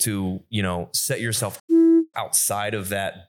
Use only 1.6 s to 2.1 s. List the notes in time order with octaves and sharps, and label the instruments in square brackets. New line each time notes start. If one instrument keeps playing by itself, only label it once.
[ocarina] E4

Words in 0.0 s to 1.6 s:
to you know set yourself